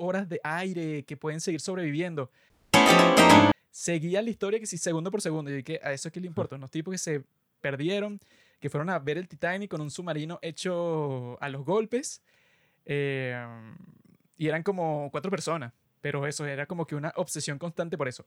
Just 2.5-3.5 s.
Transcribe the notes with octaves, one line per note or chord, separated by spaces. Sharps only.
A3 B3 C#4 E4 C5
F3 G4 A4 D#5
E4
F2 A#3 D#4 E5 G5 A#5
G#2 A3 D4 E4